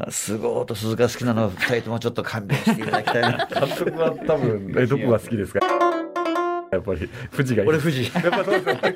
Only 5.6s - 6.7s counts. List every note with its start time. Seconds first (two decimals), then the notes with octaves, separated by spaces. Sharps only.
5.61 F#4
5.68 F#3 B3 D4 F4
5.81 F4
5.92 E4
6.16 F4
6.25 E4
6.35 F4